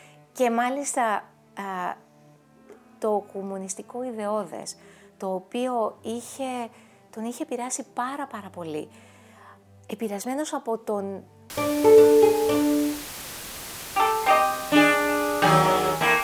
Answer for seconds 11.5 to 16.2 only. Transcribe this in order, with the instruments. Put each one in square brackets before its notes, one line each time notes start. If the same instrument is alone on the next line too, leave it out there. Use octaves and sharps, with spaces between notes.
[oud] D4
A4
D4
G#4
D4
[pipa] G4 A4
C4 G4 D#5
[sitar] D4 G#4
[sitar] D#2 F#3 G#4 [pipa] G3
[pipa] A3 C4 E4 [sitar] A#3